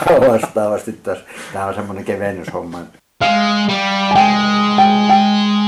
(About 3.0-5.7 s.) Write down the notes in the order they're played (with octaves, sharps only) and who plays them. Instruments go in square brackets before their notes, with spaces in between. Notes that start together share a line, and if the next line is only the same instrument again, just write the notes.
[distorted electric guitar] G#3 [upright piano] F5
[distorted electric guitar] G3
[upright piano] G#5
[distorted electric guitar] G#3 [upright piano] G5
[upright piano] G5
G5